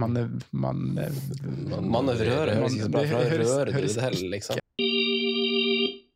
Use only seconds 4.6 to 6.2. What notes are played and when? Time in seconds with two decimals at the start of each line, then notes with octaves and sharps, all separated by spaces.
4.79 A#3 G4